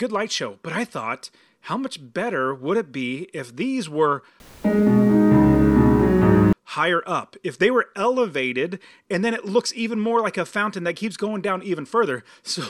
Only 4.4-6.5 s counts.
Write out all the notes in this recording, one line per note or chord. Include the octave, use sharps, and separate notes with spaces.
G#3
B2
D#4
C#2
G#3
B2
F#3
G#2